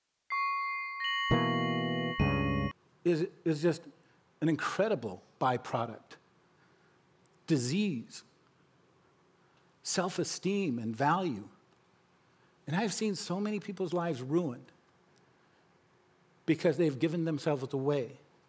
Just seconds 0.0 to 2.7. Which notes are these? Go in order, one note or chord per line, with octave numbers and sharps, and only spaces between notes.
C#6 C7
A#6 F#7
B2 E3 A#3
C#2 G2 C#3 D#7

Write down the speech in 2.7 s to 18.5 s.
is, is just an incredible byproduct. Disease, self esteem, and value. And I've seen so many people's lives ruined because they've given themselves away